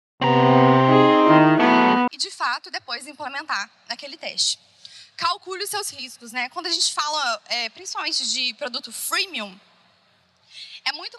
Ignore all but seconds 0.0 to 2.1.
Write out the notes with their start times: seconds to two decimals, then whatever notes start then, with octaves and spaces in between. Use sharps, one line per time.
0.22 C3 B3 C4 A#5
0.89 D#4 G#4
1.26 D#3 E4
1.60 F#3 A3 B3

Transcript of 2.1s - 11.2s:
e, de fato, depois implementar naquele teste. Calcule os seus riscos, né? Quando a gente fala, é, principalmente de produto freemium, é muito